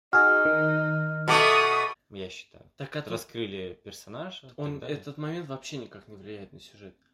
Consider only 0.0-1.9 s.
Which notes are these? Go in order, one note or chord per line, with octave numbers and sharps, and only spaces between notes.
D#4 F#4 G#4 F6
D#3
B2 A3 D6 D#6